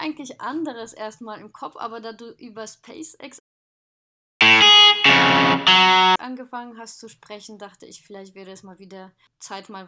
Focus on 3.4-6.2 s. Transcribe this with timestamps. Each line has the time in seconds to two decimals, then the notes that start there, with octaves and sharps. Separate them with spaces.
4.42 A2
4.62 G#4
5.06 F2 C#3
5.68 F#3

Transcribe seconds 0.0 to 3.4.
eigentlich anderes erstmal im Kopf, aber da du über SpaceX